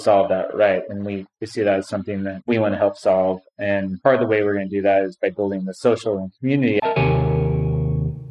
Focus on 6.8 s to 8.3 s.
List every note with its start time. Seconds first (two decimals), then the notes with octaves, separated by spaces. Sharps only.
6.82 A#4 C5 D#5 E5 A5
6.96 D#2 C3 G4 A#4 C#5 G#5